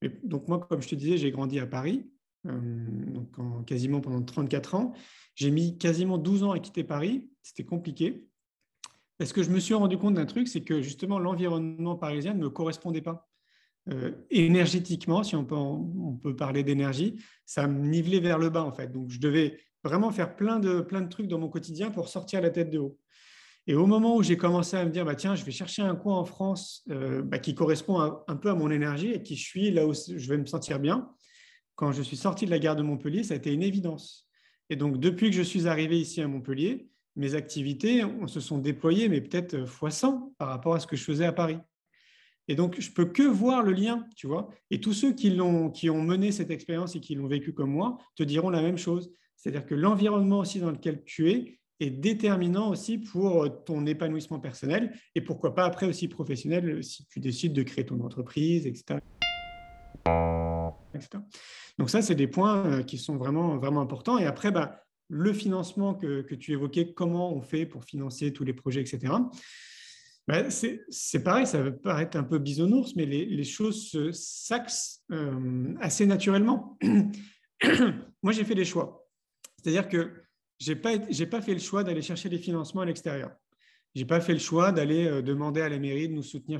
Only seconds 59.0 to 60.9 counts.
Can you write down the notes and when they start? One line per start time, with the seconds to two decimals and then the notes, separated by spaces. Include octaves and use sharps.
59.22 F5
60.06 E2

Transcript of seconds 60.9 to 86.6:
etc. Donc ça, c'est des points euh, qui sont vraiment, vraiment importants. Et après, bah, le financement que, que, tu évoquais, comment on fait pour financer tous les projets, etc. Bah, c'est pareil, ça va paraître un peu bisounours, mais les, choses s'axent euh, assez naturellement. Moi, j'ai fait des choix. C'est-à-dire que je n'ai pas, pas fait le choix d'aller chercher des financements à l'extérieur. Je n'ai pas fait le choix d'aller euh, demander à la mairie de nous soutenir